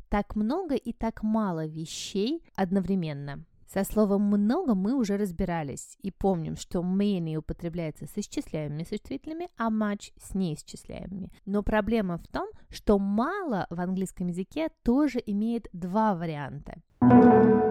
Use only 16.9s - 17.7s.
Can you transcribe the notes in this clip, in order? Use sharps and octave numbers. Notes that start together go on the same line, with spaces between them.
B2
B3
A3
A3